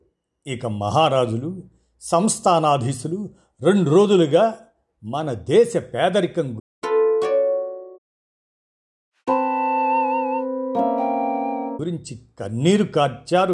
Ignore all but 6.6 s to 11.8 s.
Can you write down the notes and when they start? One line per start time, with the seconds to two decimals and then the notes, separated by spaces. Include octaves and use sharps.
6.83 F4 A4 B4
7.22 F#4 C#5 D5
9.27 C4 B4 A5
10.75 A#3 C#4 E5
10.98 G5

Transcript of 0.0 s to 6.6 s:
ఇక మహారాజులు సంస్థానాధీశులు రెండు రోజులుగా మన దేశ పేదరికం